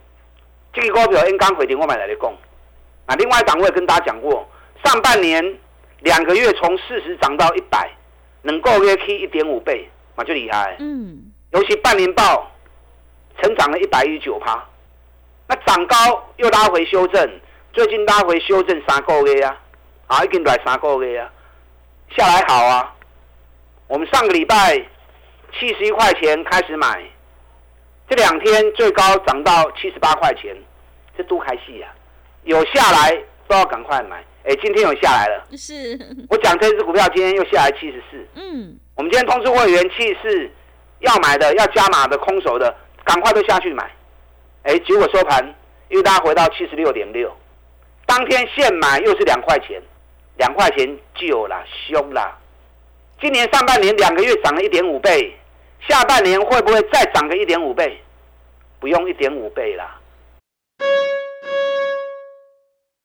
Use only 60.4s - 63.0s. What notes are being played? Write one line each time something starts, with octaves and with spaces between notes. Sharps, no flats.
C#5
C#5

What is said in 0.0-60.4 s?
这个股票因刚回点我买来的供，啊，另外一档我也跟大家讲过，上半年两个月从四十涨到一百，能够约 K 一点五倍，那就厉害，嗯，尤其半年报。成长了一百一十九趴，那涨高又拉回修正，最近拉回修正三个月啊，啊，已经来三个月啊，下来好啊。我们上个礼拜七十一块钱开始买，这两天最高涨到七十八块钱，这多开戏啊！有下来都要赶快买，哎，今天有下来了。是，我讲这只股票今天又下来七十四。嗯，我们今天通知会员七十四要买的要加码的空手的。赶快都下去买，哎，结果收盘又拉回到七十六点六，当天现买又是两块钱，两块钱就了，凶啦。今年上半年两个月涨了一点五倍，下半年会不会再涨个一点五倍？不用一点五倍啦，